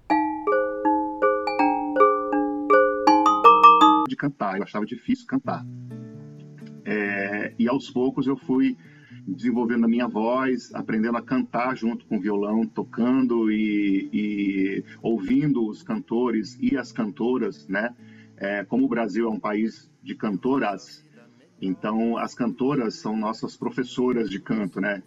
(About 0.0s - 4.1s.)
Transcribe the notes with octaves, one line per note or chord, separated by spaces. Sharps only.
D#4 F5 G#5
G#4 C5
D#4
G#4 C5
G#5
D4 G5 A#5
G#4 C5
D4
G#4 C5
D#4 G#5 C6
C6 D#6
A#4 A#5 D6
A#5 D6
D#4 C6 D#6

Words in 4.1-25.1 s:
de cantar, eu achava difícil cantar. É, e aos poucos eu fui desenvolvendo a minha voz, aprendendo a cantar junto com o violão, tocando e, e ouvindo os cantores e as cantoras, né? É, como o Brasil é um país de cantoras, então as cantoras são nossas professoras de canto, né?